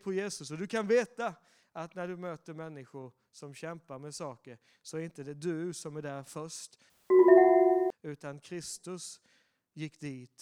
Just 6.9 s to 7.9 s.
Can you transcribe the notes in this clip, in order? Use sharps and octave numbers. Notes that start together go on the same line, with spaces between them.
F#4
F4
E5
F#5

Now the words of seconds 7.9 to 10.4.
utan Kristus gick dit